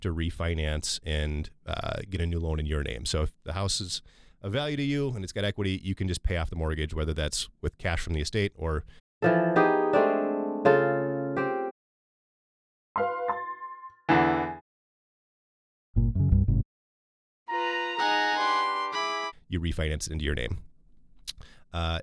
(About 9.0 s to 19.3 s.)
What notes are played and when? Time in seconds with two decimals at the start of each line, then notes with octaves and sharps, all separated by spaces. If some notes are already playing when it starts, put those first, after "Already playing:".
9.22 E3 F3 A4
9.56 B3 D#4 G4 G#4
9.93 G#3 A3 C4 D4
10.65 C#3 F4 A4
11.37 C4 G4
12.96 B4 F5 C6
13.28 C6 A6
14.09 E2 D3 E3 G#5
15.96 G1 A#2
16.15 F#2 C#3
16.32 C2 G2 G3
16.48 F#1 G#2 C3
17.49 F4 B4 A#5
17.98 D#4 G#4 F#5 G#5
18.37 D4 G4 B4 C6
18.93 E4 G#4 B5 D6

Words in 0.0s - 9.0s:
to refinance and uh, get a new loan in your name. So if the house is a value to you and it's got equity, you can just pay off the mortgage, whether that's with cash from the estate or